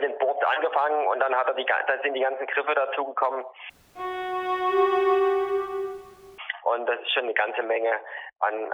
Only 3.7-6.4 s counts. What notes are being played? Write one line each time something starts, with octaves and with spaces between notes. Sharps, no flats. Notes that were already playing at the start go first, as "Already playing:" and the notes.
F#4
G4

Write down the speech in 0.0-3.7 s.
den Boards angefangen und dann hat er die dann sind die ganzen Griffe dazugekommen